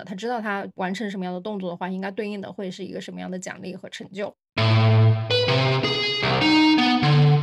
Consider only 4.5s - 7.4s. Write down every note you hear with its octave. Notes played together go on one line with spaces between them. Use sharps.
A2
B4
C3
G#4
C2
D#4
B3
D3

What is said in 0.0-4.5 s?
他知道他完成什么样的动作的话，应该对应的会是一个什么样的奖励和成就。